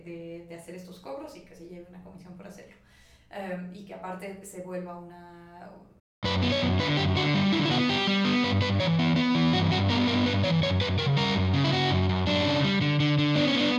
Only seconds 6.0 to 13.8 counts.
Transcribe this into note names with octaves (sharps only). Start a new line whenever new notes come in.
F#2 B4
B3
C#5
F#2
D3 B4
F#2 G4
D3 F#4
G3
D3 E4
E4
B3 F#4
G3 G4
G3
B3
G2 B4
G2 B4
E3 C#5
B3
B3
E3
G2 F#4
G2 F#4
B3 A#4
G2 A#4
G2 B4
E3 C#5
F#2 C#5
F#2 B4
C#3 A#4
G3 A#4
F#2
C#3
E4
C#3 F#4
F#2
F#2
F#2 D4
C#3
G3
D3
D3
D3
B3 D4
C#4
B3 D4